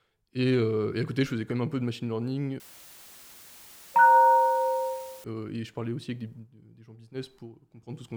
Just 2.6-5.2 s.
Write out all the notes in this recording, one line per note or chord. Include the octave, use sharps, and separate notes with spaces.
C5 A#5 F#6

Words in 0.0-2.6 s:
Et, euh, et, à côté, je faisais quand même un peu de machine learning.